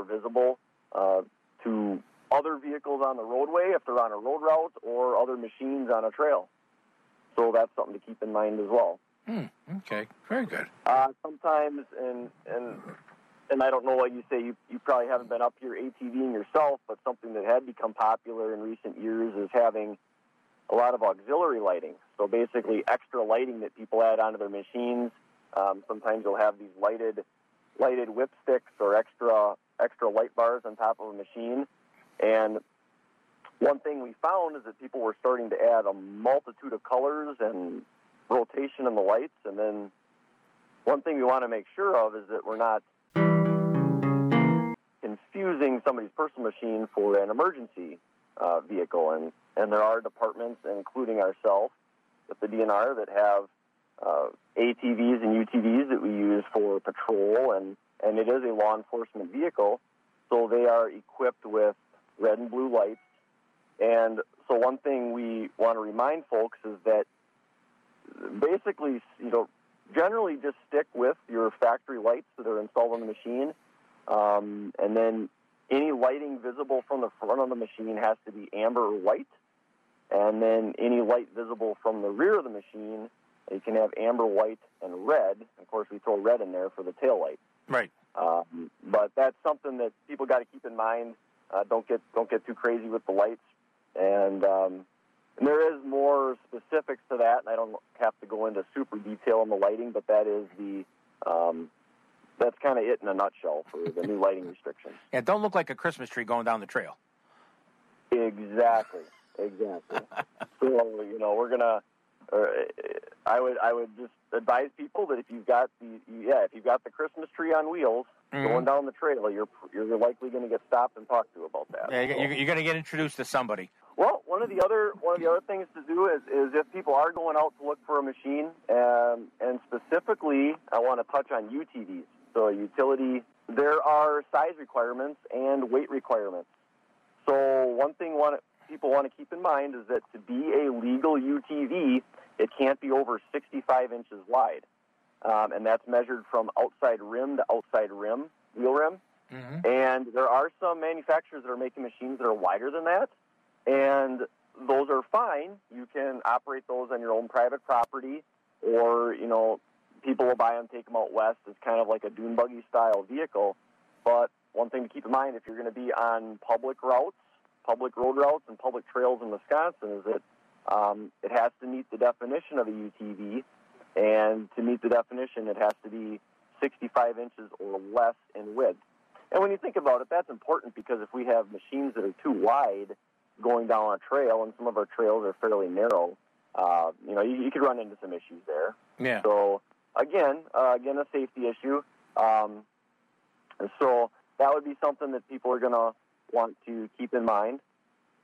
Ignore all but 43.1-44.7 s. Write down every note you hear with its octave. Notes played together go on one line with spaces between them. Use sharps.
E3 G3
E3
C#3
C#3
E3 A#3